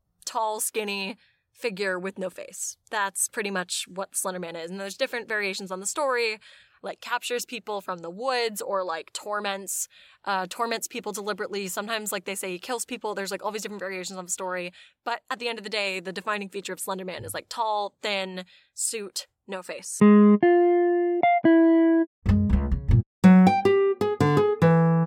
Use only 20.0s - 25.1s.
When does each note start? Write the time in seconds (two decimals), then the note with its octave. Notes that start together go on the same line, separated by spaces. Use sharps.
20.01 G#3
20.43 F4
21.23 F5
21.45 E4
22.26 F#2 G#3
22.50 C#2 A3
22.71 C#3
22.88 G2 A#2
23.24 F#3
23.47 G5
23.65 G4
24.01 G#4
24.20 D3
24.37 G#4
24.62 E3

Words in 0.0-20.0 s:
tall, skinny figure with no face. That's pretty much what Slenderman is. And there's different variations on the story, like captures people from the woods or like torments, uh, torments people deliberately. Sometimes like they say he kills people. There's like all these different variations on the story. But at the end of the day, the defining feature of Slenderman is like tall, thin, suit, no face.